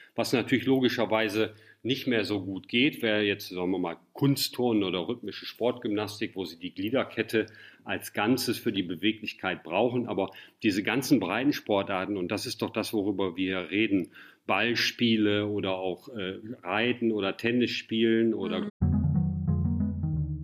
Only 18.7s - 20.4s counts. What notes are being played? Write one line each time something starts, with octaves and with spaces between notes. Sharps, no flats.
F2 D3 F#3 A#3
G#3 B3
D3 F3
D#3 F#3
F2 D3 F3 G#3
F#3 A#3
G#3 B3
D#3
D#2 D3